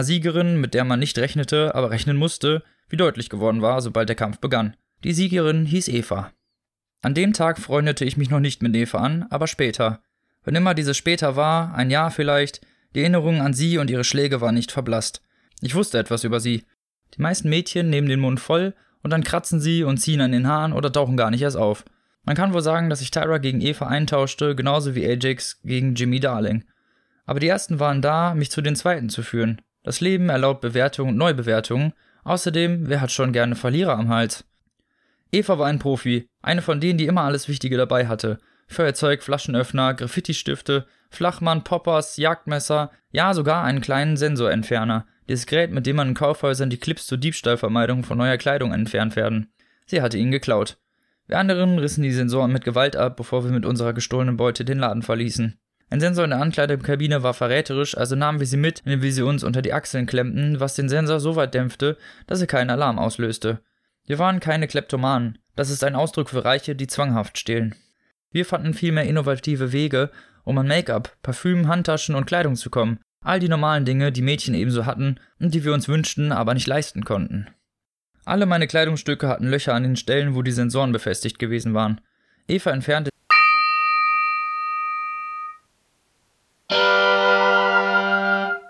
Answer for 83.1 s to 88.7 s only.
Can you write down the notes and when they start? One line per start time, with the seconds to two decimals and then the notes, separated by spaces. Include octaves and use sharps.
83.30 D#6 A#6 D7
86.71 G3 B4 F5 A#5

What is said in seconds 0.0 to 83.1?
Siegerin, mit der man nicht rechnete, aber rechnen musste, wie deutlich geworden war, sobald der Kampf begann. Die Siegerin hieß Eva. An dem Tag freundete ich mich noch nicht mit Eva an, aber später. Wenn immer dieses später war, ein Jahr vielleicht, die Erinnerung an sie und ihre Schläge war nicht verblasst. Ich wusste etwas über sie. Die meisten Mädchen nehmen den Mund voll und dann kratzen sie und ziehen an den Haaren oder tauchen gar nicht erst auf. Man kann wohl sagen, dass ich Tyra gegen Eva eintauschte, genauso wie Ajax gegen Jimmy Darling. Aber die ersten waren da, mich zu den zweiten zu führen. Das Leben erlaubt Bewertungen und Neubewertungen. Außerdem, wer hat schon gerne Verlierer am Hals? Eva war ein Profi, eine von denen, die immer alles Wichtige dabei hatte. Feuerzeug, Flaschenöffner, Graffiti-Stifte, Flachmann, Poppers, Jagdmesser, ja sogar einen kleinen Sensorentferner. Dieses Gerät, mit dem man in Kaufhäusern die Clips zur Diebstahlvermeidung von neuer Kleidung entfernt werden. Sie hatte ihn geklaut. Wir anderen rissen die Sensoren mit Gewalt ab, bevor wir mit unserer gestohlenen Beute den Laden verließen. Ein Sensor in der Ankleidekabine war verräterisch, also nahmen wir sie mit, indem wir sie uns unter die Achseln klemmten, was den Sensor so weit dämpfte, dass er keinen Alarm auslöste. Wir waren keine Kleptomanen. Das ist ein Ausdruck für Reiche, die zwanghaft stehlen. Wir fanden vielmehr innovative Wege, um an Make-up, Parfüm, Handtaschen und Kleidung zu kommen. All die normalen Dinge, die Mädchen ebenso hatten und die wir uns wünschten, aber nicht leisten konnten. Alle meine Kleidungsstücke hatten Löcher an den Stellen, wo die Sensoren befestigt gewesen waren. Eva entfernte